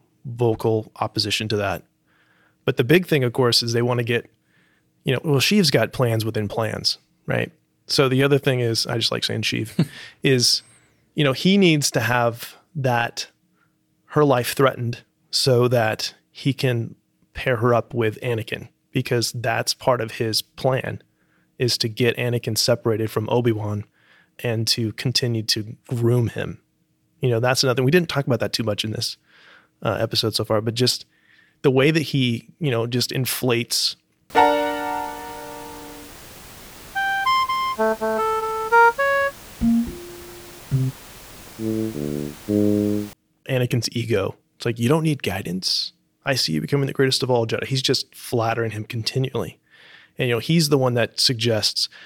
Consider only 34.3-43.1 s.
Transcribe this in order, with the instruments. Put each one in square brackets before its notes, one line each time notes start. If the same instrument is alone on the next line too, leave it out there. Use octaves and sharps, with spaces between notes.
[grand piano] D4 A#4 D5 F#5 A5 A#5
[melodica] G5
C6
C6
A3
A3
A4
A4
A#4
C#5
[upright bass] A#3
F4
C3
[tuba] A2
D2
G#2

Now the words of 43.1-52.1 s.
Anakin's ego. It's like you don't need guidance. I see you becoming the greatest of all Jedi. He's just flattering him continually. And you know, he's the one that suggests,